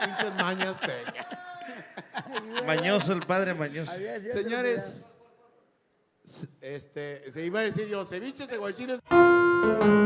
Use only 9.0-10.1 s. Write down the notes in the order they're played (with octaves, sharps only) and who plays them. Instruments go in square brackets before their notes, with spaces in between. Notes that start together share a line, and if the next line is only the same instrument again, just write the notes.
[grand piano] F4
A3
G#3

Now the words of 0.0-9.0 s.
pinches mañas tenga. Mañoso el padre, mañoso. Señores, este, se iba a decir yo, ceviches, aguachiles